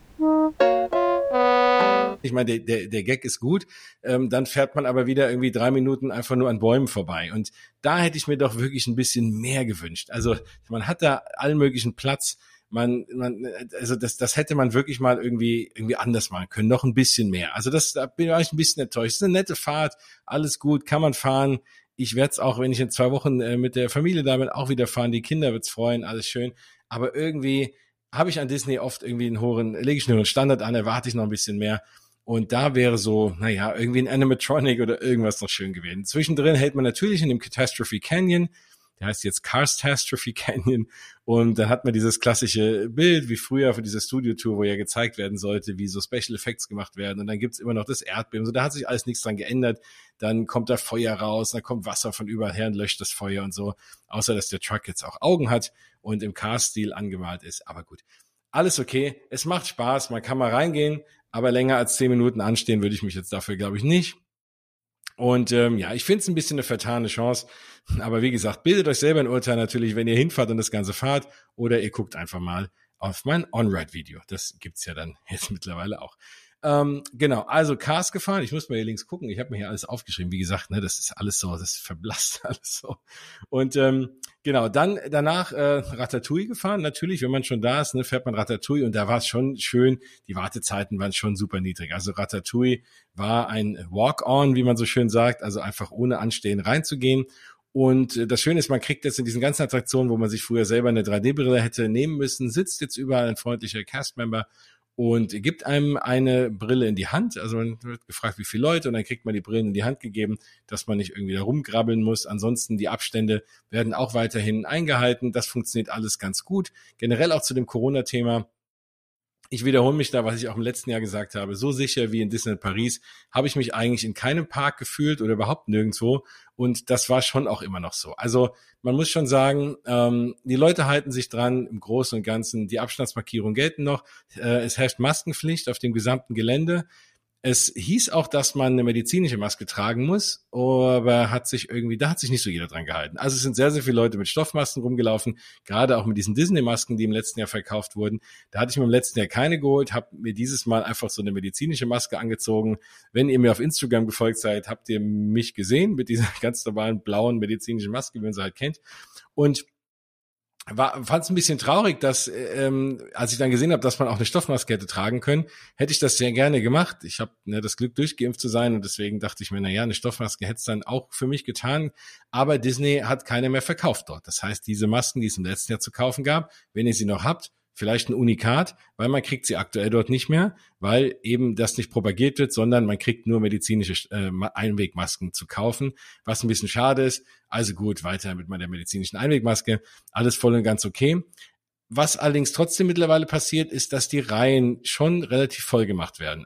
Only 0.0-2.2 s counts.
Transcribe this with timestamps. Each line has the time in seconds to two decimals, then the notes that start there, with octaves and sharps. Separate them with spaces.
0.19 D#4
0.60 A#3 F#4 C#5 F5
0.93 F4 C#5 E5
1.33 B3
1.79 G3 A3